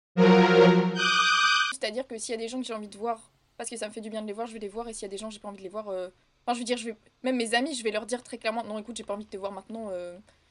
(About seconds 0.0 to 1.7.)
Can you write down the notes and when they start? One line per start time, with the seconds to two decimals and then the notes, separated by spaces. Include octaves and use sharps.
0.15 F3 F#3 A#4
0.93 D6 D#6 F#6 G6